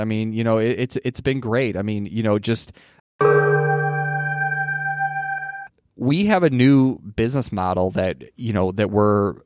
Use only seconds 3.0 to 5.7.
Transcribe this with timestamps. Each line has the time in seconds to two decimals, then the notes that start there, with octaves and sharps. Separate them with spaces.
3.21 D3 G#4 A#4 G5